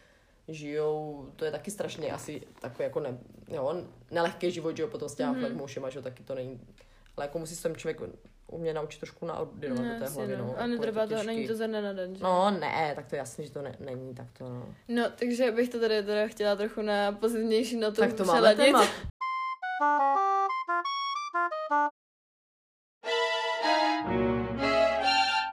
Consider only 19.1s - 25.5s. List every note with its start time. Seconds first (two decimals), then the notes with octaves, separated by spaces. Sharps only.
19.21 C6
19.63 F#5
19.80 D4
19.98 C#4
20.15 G4
20.49 C6
20.68 F4
20.85 C#6
21.15 D6
21.34 F4
21.51 D#5
21.70 D4
23.06 A#4 E5 A5 B5
23.62 D#4 E4 F5 G#5 A#5 B5
24.03 C2 A#2 F#3
24.58 C#4 G#4 D#5 E5
25.02 G5 A5 F6